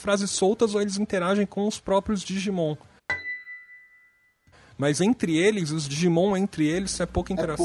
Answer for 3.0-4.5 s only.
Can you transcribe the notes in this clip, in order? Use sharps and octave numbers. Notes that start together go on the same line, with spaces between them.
B6